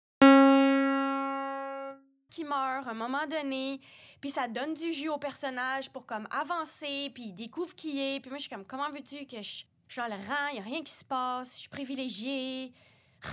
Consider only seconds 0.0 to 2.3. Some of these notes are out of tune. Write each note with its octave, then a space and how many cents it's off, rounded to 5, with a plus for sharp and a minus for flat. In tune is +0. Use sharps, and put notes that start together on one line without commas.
C#4 -35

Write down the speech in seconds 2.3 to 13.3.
qui meurt à un moment donné, puis ça donne du jus au personnage pour comme avancer, puis il découvre qui est, puis moi je suis comme, comment veux-tu que je, je suis dans le rang, il y a rien qui se passe, je suis privilégiée.